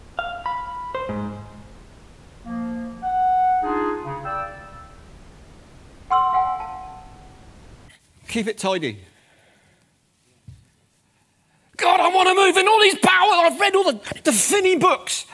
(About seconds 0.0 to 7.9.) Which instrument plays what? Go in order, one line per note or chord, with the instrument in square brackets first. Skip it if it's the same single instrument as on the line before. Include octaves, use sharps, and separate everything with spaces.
[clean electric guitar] F5
B5
C5
G#2
[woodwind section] F3 A#3
F#5
D4 D#4 F4 G#4
C#3
D5 G5 E6
[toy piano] F#5 C6 E6
F5 F#5 G#5
A5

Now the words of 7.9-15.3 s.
Keep it tidy. God, I want to move in all these powers. I've read all the, the Finney books.